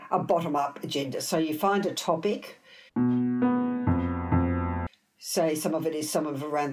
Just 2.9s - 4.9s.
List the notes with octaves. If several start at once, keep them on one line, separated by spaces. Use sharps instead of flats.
B2
B3
F2
F2